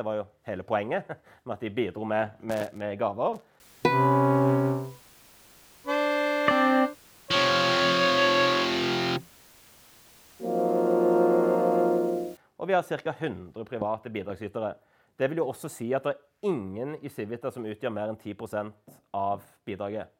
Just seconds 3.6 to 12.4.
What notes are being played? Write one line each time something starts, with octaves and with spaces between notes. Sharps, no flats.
C3 C#4 B4
D4 C5
C4 D5
C3 F3 C#5
F3 F#3 A#3 C4 D#4 F4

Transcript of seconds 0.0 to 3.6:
Det var jo hele poenget med at de bidro med, med, med gaver.